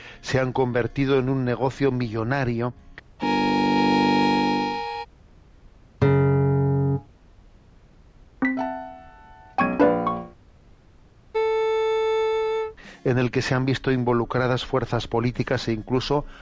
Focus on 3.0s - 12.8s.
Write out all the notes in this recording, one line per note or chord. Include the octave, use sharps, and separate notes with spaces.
G1 A#4 G#5
F#2 C#3
C4 B6
E5 F#5 A5
B1 C#4 G5 C#6 G#6 D#7
A#1 D4 B4 D5 F5 B5
C#6
A4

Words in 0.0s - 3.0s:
se han convertido en un negocio millonario